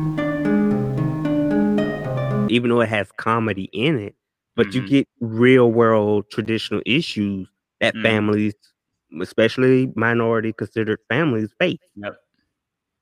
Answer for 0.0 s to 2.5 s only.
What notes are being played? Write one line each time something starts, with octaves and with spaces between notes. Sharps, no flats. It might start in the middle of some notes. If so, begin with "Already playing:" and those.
Already playing: D#3
D4 D5
G#3
C3
D#3
D4
G#3
D2 D#5
C3
D5
G#3